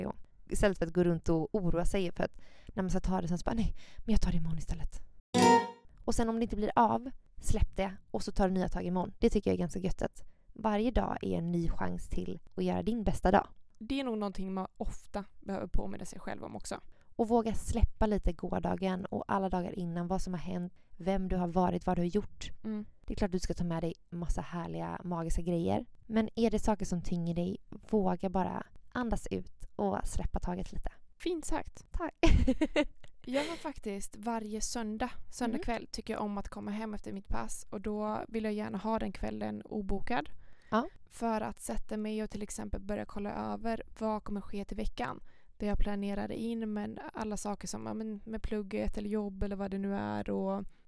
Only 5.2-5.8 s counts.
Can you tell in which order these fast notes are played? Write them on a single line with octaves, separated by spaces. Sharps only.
B3 G#3 A#4